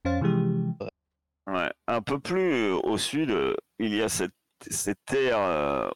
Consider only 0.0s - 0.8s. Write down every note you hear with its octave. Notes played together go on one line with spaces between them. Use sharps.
F2 C#4 C5 F5 A6
C3 E3 F3 G#3 G4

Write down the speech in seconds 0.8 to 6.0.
euh, Ouais, un peu plus euh, au sud, euh, il y a cette, cette terre euh,